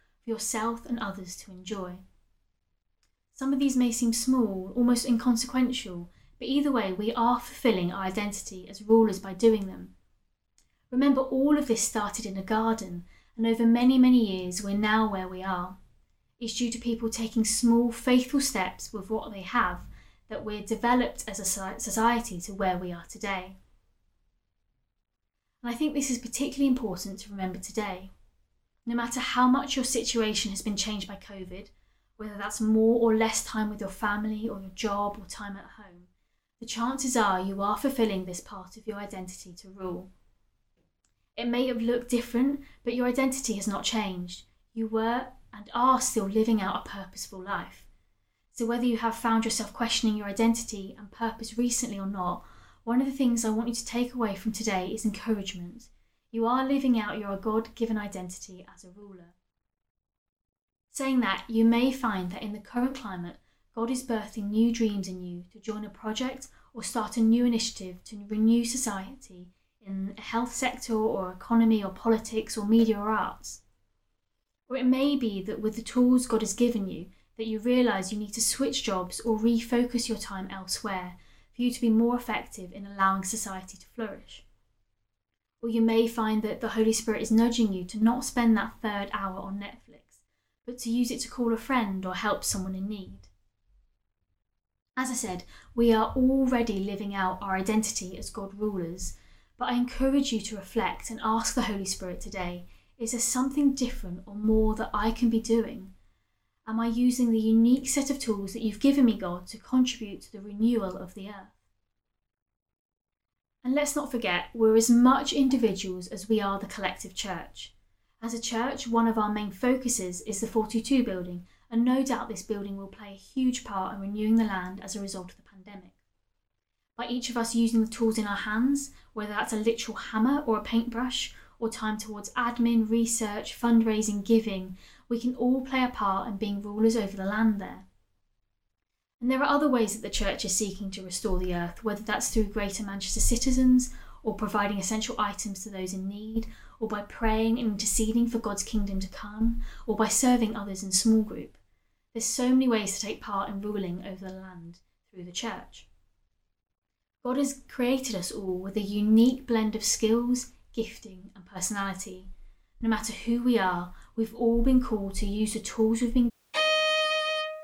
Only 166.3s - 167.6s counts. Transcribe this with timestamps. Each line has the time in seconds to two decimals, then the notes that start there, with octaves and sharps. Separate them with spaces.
166.54 D#5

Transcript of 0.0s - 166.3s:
for yourself and others to enjoy. Some of these may seem small, almost inconsequential, but either way, we are fulfilling our identity as rulers by doing them. Remember, all of this started in a garden, and over many, many years, we're now where we are It's due to people taking small, faithful steps with what they have that we're developed as a society to where we are today. And I think this is particularly important to remember today. No matter how much your situation has been changed by COVID, whether that's more or less time with your family or your job or time at home, the chances are you are fulfilling this part of your identity to rule. It may have looked different, but your identity has not changed. You were and are still living out a purposeful life. So, whether you have found yourself questioning your identity and purpose recently or not, one of the things I want you to take away from today is encouragement. You are living out your God given identity as a ruler. Saying that, you may find that in the current climate, God is birthing new dreams in you to join a project or start a new initiative to renew society in a health sector or economy or politics or media or arts. Or it may be that with the tools God has given you, that you realise you need to switch jobs or refocus your time elsewhere for you to be more effective in allowing society to flourish. Or you may find that the Holy Spirit is nudging you to not spend that third hour on Netflix, but to use it to call a friend or help someone in need. As I said, we are already living out our identity as God rulers, but I encourage you to reflect and ask the Holy Spirit today is there something different or more that I can be doing? Am I using the unique set of tools that you've given me, God, to contribute to the renewal of the earth? And let's not forget, we're as much individuals as we are the collective church. As a church, one of our main focuses is the 42 building, and no doubt this building will play a huge part in renewing the land as a result of the pandemic. By each of us using the tools in our hands, whether that's a literal hammer or a paintbrush, or time towards admin, research, fundraising, giving, we can all play a part in being rulers over the land there. And there are other ways that the church is seeking to restore the earth, whether that's through Greater Manchester citizens, or providing essential items to those in need, or by praying and interceding for God's kingdom to come, or by serving others in small group. There's so many ways to take part in ruling over the land through the church. God has created us all with a unique blend of skills, gifting, and personality. No matter who we are, we've all been called to use the tools we've been